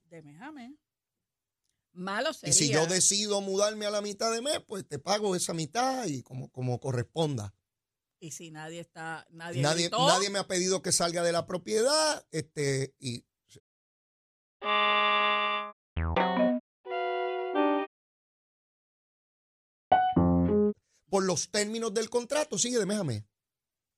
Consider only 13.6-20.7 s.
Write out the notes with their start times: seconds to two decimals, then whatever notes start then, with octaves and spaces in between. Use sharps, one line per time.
14.64 G#3 D6
15.96 E2
16.16 C3 F#3 F#4
16.37 B3 D#5
16.87 F#4 B4 F5
17.55 D4 D#4 G4 D#5
19.92 F#5
20.16 F2
20.48 G#3